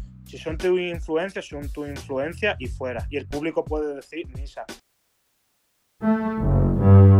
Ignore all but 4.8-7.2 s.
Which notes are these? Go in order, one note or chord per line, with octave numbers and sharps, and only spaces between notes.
A3
F#1
G2